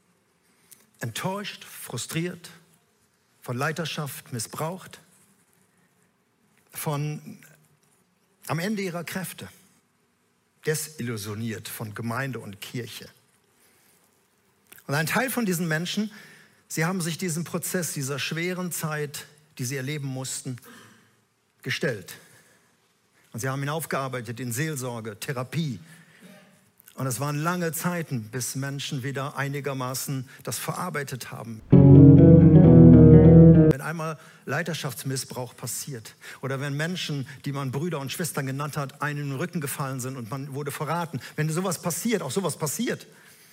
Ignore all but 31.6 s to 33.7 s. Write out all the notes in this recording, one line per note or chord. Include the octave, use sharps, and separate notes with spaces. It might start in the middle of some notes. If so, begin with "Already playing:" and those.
F#2 C#3 F#3
D#3
E3
D#3
F#3
E2 B2 E3
D#3
F#3
E3
D#3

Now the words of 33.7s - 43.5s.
Wenn einmal Leiterschaftsmissbrauch passiert oder wenn Menschen, die man Brüder und Schwestern genannt hat, einen in den Rücken gefallen sind und man wurde verraten. Wenn sowas passiert, auch sowas passiert,